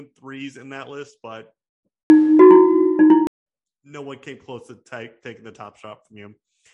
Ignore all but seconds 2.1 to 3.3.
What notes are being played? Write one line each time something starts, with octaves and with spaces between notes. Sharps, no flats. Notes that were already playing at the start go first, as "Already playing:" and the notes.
Already playing: D#4
F#4
E4
D#4
E4